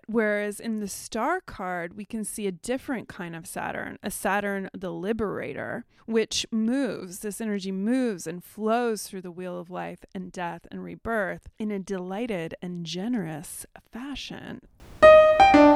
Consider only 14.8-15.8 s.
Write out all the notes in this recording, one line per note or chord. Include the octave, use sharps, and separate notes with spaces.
D#5
G5
D4